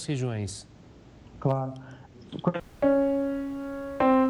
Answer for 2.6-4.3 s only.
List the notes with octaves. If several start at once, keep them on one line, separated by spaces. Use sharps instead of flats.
C#4
C4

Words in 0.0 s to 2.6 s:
regiões? Claro. Quando a